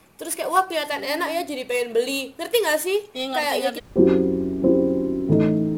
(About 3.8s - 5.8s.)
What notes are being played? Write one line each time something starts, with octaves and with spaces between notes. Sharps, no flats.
F#2 F#3 C4 E4 G4
F#2 F#3 C4 E4 G4
A2 E3 A3 D#4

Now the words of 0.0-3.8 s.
terus kayak wah kelihatan enak ya jadi pengen beli. Ngerti nggak sih? Iya, ngerti, kayak ya ngerti.